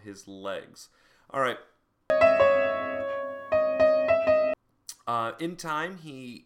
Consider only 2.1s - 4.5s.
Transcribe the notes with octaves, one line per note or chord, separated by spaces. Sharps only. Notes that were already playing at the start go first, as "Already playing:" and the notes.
Already playing: C#5 D#5
E5
C#5
D#5
D#5
E5
D#5